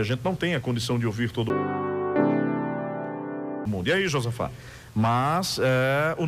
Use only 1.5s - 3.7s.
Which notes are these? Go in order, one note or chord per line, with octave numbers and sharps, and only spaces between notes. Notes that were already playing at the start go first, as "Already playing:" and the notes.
Already playing: G2 D3 G3 C4 F#4
C3 E3 A3 D4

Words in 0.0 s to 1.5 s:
gente não tem a condição de ouvir todo